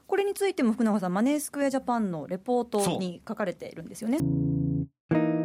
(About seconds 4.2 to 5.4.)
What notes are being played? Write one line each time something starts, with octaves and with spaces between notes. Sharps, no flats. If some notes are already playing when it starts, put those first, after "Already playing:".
Already playing: E2 C#3 E3
E3 A#3 D#4